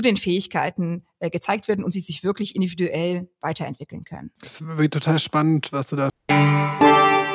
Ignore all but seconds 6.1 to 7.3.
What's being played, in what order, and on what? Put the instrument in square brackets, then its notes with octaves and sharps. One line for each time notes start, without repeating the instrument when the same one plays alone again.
[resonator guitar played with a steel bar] D3 G3 G5
[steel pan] D4 A4 C6 [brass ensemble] G4 [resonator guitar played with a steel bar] A5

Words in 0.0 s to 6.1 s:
den Fähigkeiten äh, gezeigt werden und sie sich wirklich individuell weiterentwickeln können. Das wird total spannend, was du da